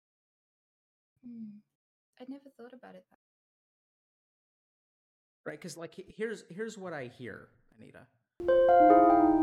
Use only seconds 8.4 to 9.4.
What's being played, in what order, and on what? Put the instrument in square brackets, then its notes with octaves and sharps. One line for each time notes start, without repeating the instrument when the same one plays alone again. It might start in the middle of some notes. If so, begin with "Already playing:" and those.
Already playing: [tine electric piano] F4
[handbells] C5
F5
[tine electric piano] D#4
[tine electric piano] E4 [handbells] G#4
[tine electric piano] E4
[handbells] G5
[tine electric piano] D#4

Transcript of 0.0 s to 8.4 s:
Hmm. I'd never thought about it that right because like here's here's what i hear anita